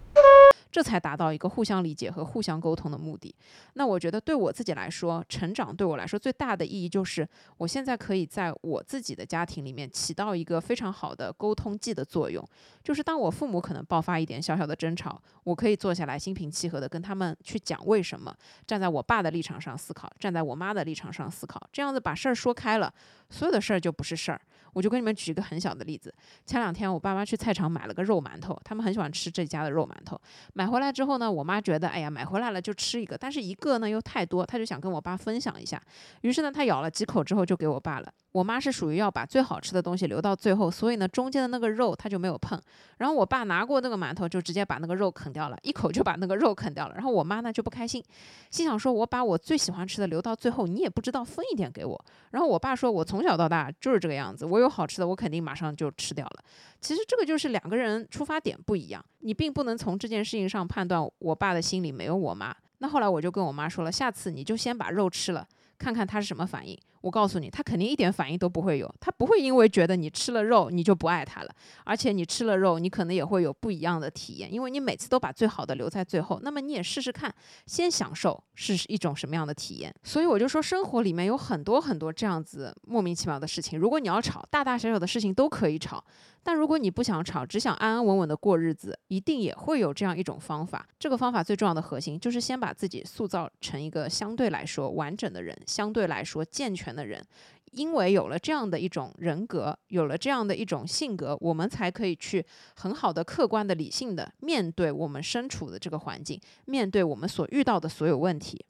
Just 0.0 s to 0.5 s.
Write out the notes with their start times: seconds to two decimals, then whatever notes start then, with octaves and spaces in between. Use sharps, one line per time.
0.16 D5
0.22 C#5